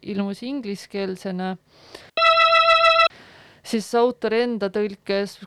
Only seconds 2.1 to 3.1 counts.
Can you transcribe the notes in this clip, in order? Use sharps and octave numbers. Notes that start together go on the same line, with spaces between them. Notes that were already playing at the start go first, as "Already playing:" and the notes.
E5 E6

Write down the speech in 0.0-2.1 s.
ilmus ingliskeelsena,